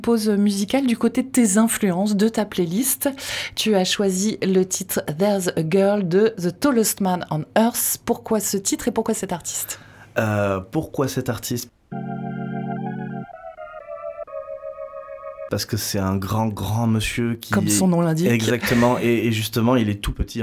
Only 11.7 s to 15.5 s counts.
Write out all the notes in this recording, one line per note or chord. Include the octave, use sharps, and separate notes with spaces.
C#3 F#3 A3 F5 G5
G5
F#5 G#5
G#5
F5 G5
E5 F#5
D#5 F5
D5 E5
C#5 D#5